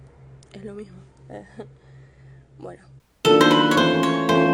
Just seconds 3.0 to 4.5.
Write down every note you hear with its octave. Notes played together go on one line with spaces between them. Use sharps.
D#3 F#3 A#3 D4 F4 A4
C5
B4
C#5
E3 A3 C#4 F4 C5
C#5
E3 A3 C#4 F4 C5